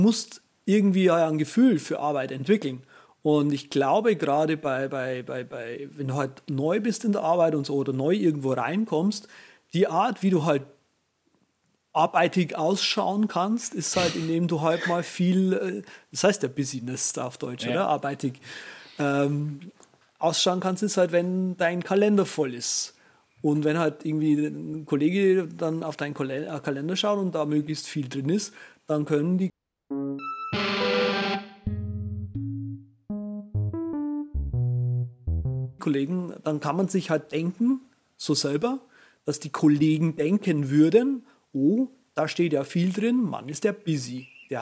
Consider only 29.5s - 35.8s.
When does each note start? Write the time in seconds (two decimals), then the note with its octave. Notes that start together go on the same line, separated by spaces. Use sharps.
29.90 C#3
30.19 E6
30.54 G3 G#3
30.80 B4
31.13 G5
31.66 F#2 A2 G#3
32.35 A2 C#4
33.10 G#3
33.54 G#2
33.73 E4
33.93 D4
34.34 C#2
34.53 B2
35.27 E2
35.45 C3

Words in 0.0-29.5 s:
musst irgendwie ja ein Gefühl für Arbeit entwickeln. Und ich glaube, gerade bei, bei, bei, bei, wenn du halt neu bist in der Arbeit und so oder neu irgendwo reinkommst, die Art, wie du halt arbeitig ausschauen kannst, ist halt, indem du halt mal viel, äh, das heißt ja Business auf Deutsch, ja. oder? Arbeitig ähm, ausschauen kannst, ist halt, wenn dein Kalender voll ist. Und wenn halt irgendwie ein Kollege dann auf deinen äh, Kalender schaut und da möglichst viel drin ist, dann können die